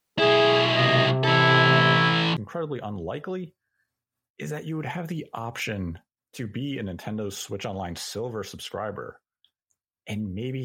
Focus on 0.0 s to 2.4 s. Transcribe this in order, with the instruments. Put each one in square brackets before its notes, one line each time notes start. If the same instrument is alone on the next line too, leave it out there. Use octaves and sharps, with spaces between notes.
[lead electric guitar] B1 E4 [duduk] G#4
[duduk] C3 [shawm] D#5
[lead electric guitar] E3 A4 [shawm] E4